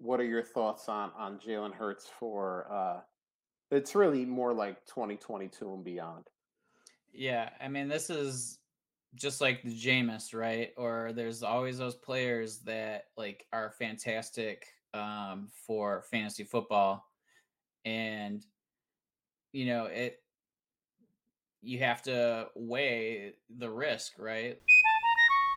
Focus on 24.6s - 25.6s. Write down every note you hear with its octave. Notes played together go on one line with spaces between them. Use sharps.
D#7
A5
A#5
A#6
C#6